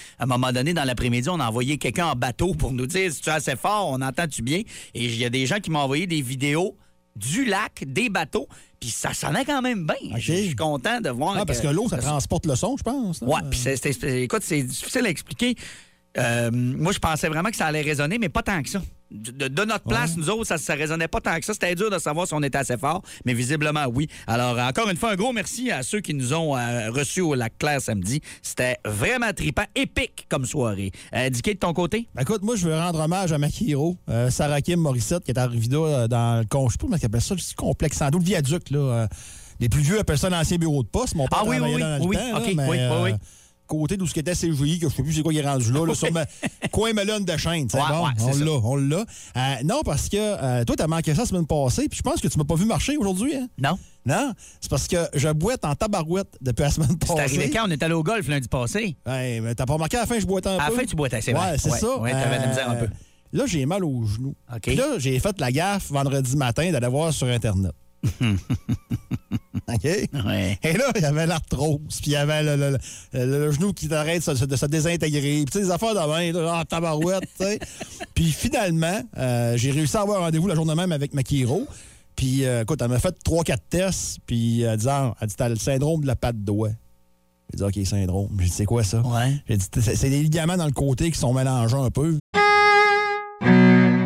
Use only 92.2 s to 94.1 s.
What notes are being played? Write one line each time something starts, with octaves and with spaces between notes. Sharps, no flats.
G#4
B2 F#3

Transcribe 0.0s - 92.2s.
À un moment donné, dans l'après-midi, on a envoyé quelqu'un en bateau pour nous dire si tu es assez fort, on entend-tu bien? Et il y a des gens qui m'ont envoyé des vidéos du lac, des bateaux, puis ça sonnait quand même bien. Je suis content de voir Ah, parce que l'eau, ça transporte le son, je pense. Ouais, puis écoute, c'est difficile à expliquer. Euh, moi, je pensais vraiment que ça allait résonner, mais pas tant que ça. De, de notre place, nous autres, ça, ça résonnait pas tant que ça. C'était dur de savoir si on était assez fort, mais visiblement, oui. Alors, encore une fois, un gros merci à ceux qui nous ont euh, reçus au Lac Clair samedi. C'était vraiment trippant, épique comme soirée. Euh, Dicky, de ton côté? Ben, écoute, moi, je veux rendre hommage à Makiro, euh, Sarah Kim Morissette, qui est à Rivida euh, dans le con, je sais pas comment ils appellent ça, le complexe en le viaduc, là. euh, les plus vieux appellent ça l'ancien bureau de poste. Mon père Ah oui, oui, là dans oui, le oui, temps, OK, là, mais, oui, oui, oui. Côté d'où ce qu'était CGI, que je sais plus c'est quoi qui est rendu là, là sur ma coin melon de chaîne, c'est Ouais, bon, ouais, c'est on l'a, on l'a. Euh, non, parce que euh, toi, t'as manqué ça la semaine passée, puis je pense que tu m'as pas vu marcher aujourd'hui, hein? Non? Non, c'est parce que je boite en tabarouette depuis la semaine C'est passée. arrivé quand? On est allé au golf lundi passé? Ouais, mais t'as pas remarqué à la fin, je boitais un À la peu. fin, tu boitais, c'est vrai. Ouais, c'est Ouais, ça. ouais, t'avais de la misère un peu. Là, j'ai mal aux genoux. Puis là, j'ai fait la gaffe vendredi matin d'aller voir sur Internet. OK? Ouais. Et là, il y avait l'arthrose, puis il y avait le, le- le- le genou qui t'arrête de, se- de se désintégrer, puis tu sais, des affaires de main, là, tabarouette, tu sais. Puis finalement, euh, j'ai réussi à avoir rendez-vous la journée même avec Makiro. Puis, euh, écoute, elle m'a fait 3-4 tests, puis elle dit, ah, elle dit, t'as le syndrome de la patte doigt. J'ai dit, OK, syndrome. J'ai dit, c'est quoi ça? Ouais. J'ai dit, c'est des ligaments dans le côté qui sont mélangés un peu.